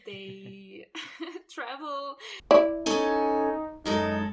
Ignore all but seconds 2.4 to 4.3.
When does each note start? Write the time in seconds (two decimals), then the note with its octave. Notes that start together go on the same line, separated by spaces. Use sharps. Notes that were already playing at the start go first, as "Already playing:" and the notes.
2.51 E4 D5
2.86 C#4 D#4 A4 G#5
3.85 F#2 G#3 D#4 A4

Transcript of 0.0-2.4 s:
They travel